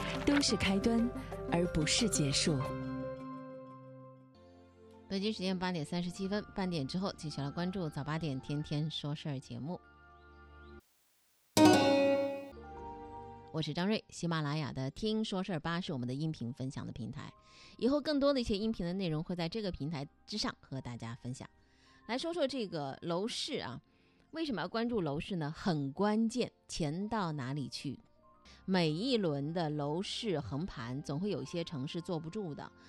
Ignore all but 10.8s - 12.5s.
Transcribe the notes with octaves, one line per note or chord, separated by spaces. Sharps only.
D#4
F#4
C#4